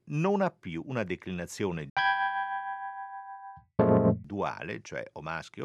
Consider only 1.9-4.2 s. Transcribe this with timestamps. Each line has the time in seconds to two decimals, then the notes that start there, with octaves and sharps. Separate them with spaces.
1.97 G5 B5 G6 G#6
3.79 F#2 A#2 F3 G#3 A3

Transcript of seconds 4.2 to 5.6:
duale, cioè o maschio